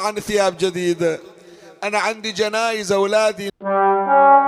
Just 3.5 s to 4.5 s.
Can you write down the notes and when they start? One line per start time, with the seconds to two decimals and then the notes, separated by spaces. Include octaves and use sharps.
3.63 G3
4.07 C#4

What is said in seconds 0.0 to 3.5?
عن ثياب جديدة. أنا عندي جنايز أولادي